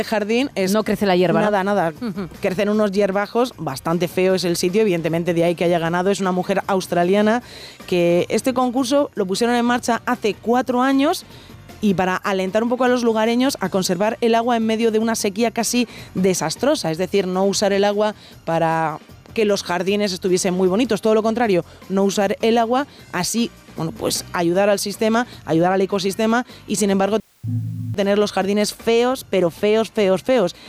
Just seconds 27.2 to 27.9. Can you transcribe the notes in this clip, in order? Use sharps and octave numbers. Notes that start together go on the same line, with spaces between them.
A2 E3 B3
A2 E3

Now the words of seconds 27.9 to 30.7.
tener los jardines feos, pero feos, feos, feos.